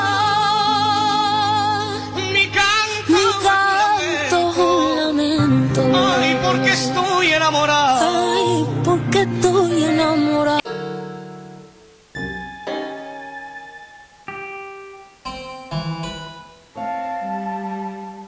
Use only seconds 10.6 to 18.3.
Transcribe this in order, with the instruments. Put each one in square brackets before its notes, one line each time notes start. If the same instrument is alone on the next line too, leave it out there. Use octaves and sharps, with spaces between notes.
[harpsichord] D3 F#3 E4 A#4
[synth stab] C2 F#2 C3 [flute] G#5 [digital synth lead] A6
[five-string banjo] D#3 C#4 [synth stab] G4
[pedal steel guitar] G4
[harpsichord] C4
E3
B4
[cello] C4 [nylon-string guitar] C#5 F5 [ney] A5
[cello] G3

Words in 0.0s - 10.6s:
mi canto, Mi canto un lamento. ay, porque estoy enamorado Ay, porque estoy enamorada.